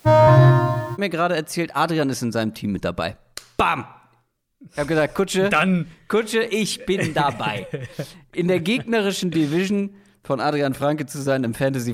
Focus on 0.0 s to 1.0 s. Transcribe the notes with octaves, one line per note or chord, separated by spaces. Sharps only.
A#2 D#4
C3 F4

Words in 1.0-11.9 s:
mir gerade erzählt, Adrian ist in seinem Team mit dabei. Bam! Ich habe gesagt, Kutsche, dann Kutsche, ich bin dabei. In der gegnerischen Division von Adrian Franke zu sein im Fantasy